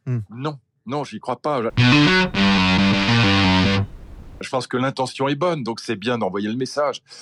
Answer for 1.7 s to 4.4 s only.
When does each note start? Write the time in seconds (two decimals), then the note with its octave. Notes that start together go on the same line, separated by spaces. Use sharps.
1.78 B2
1.92 D3
2.06 F#3
2.35 G2
2.58 F#2
2.79 G2
2.93 G2
3.08 A#2
3.23 G2
3.44 F#2
3.66 G2